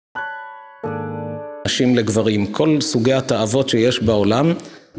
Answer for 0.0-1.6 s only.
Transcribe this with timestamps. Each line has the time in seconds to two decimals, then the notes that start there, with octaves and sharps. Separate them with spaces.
0.15 C#5 A5 B5 F#6
0.84 G#2 D#3 A#3 D4 G#4 A4 D5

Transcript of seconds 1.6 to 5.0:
נשים לגברים, כל סוגי התאוות שיש בעולם,